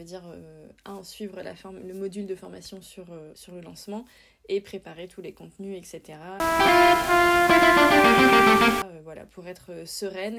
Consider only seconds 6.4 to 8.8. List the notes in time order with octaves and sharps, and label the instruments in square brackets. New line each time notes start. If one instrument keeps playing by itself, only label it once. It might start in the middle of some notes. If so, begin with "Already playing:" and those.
Already playing: [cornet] E4
[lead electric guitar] G4
F4
[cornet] F4
[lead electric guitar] E4 [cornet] F4
[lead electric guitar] E4
D4
[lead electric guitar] D4 [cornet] G4
[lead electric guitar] A#3
C4
A#3
A3
A#3